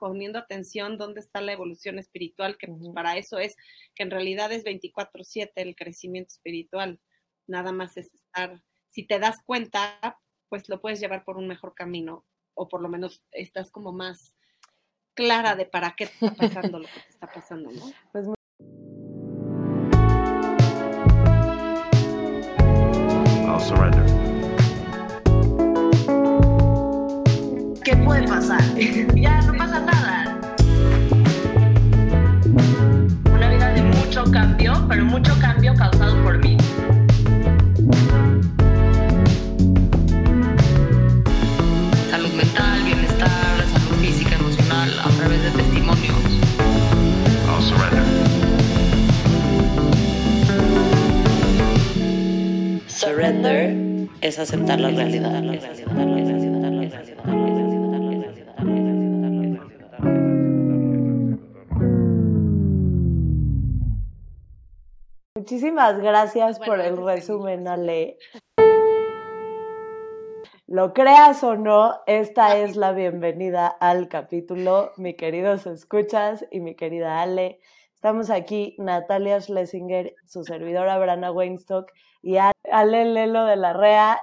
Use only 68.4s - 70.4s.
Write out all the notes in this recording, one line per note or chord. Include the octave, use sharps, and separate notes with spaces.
A4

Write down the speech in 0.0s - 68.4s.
Poniendo atención dónde está la evolución espiritual, que pues, para eso es, que en realidad es 24/7 el crecimiento espiritual, nada más es estar, si te das cuenta, pues lo puedes llevar por un mejor camino, o por lo menos estás como más clara de para qué está pasando lo que te está pasando, ¿no? Pues ¿qué puede pasar? ya no pasa nada. Una vida de mucho cambio, pero mucho cambio causado por mí. Salud mental, bienestar, salud física, emocional, a través de testimonios. I'll surrender. Surrender es aceptar la realidad. La realidad, la realidad. Muchísimas gracias por el resumen, Ale.